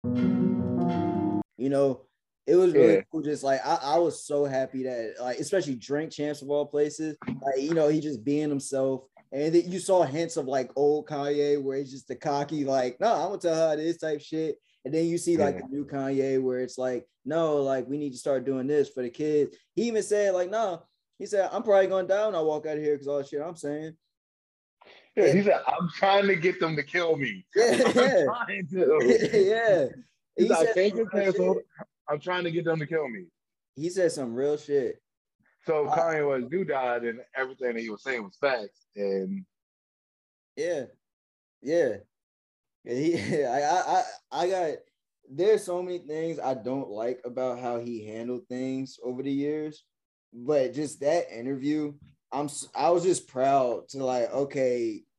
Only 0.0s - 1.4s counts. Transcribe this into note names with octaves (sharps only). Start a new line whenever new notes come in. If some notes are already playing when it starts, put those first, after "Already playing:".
B2
F#3
F#3
B2
F3
G#2
G#2